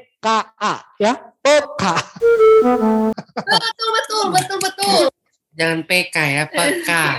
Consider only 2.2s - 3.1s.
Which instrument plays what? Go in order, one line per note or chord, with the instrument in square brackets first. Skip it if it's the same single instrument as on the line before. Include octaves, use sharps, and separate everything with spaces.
[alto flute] A#4
A4
B3
A3